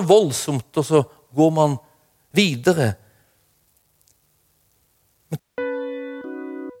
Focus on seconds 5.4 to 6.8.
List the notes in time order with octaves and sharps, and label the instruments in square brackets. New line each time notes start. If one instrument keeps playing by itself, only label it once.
[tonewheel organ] C#4 A5 [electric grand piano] B4
[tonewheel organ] C#4 D#4 F#4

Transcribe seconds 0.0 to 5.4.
voldsomt, og så går man videre. Men